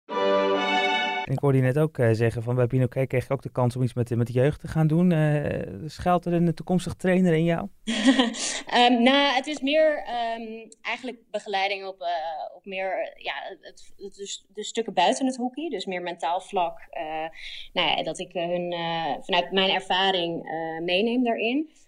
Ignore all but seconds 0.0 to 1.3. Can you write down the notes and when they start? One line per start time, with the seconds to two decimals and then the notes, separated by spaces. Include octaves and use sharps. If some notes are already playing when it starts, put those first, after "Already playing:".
0.12 G3 D4 B4 D5
0.58 F#5 A5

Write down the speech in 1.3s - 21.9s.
En ik hoorde je net ook zeggen van bij Pinoquet kreeg je ook de kans om iets met, met de jeugd te gaan doen. schuilt er een toekomstig trainer in jou? um, nou, het is meer um, eigenlijk begeleiding op, op meer ja, het, het, dus de stukken buiten het hockey. Dus meer mentaal vlak. nou ja, dat ik hun vanuit mijn ervaring meeneem daarin.